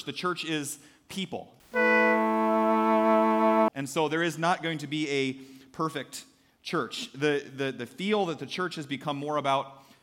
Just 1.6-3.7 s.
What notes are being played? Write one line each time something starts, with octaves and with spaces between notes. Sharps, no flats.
A3 E4 B4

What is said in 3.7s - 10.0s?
And so there is not going to be a perfect church. The, the, the feel that the church has become more about